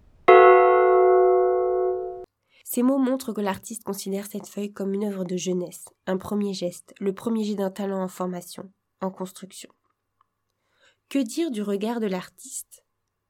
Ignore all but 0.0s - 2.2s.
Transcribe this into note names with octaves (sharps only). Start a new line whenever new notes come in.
F#4 A4 B4 F5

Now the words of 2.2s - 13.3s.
Ces mots montrent que l'artiste considère cette feuille comme une œuvre de jeunesse, un premier geste, le premier jet d'un talent en formation, en construction. Que dire du regard de l'artiste?